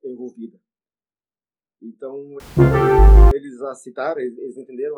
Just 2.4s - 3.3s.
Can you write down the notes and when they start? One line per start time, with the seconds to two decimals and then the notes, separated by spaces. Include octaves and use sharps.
2.56 C#2 C3 F4
2.71 G4 A4
2.98 G#1
3.15 F4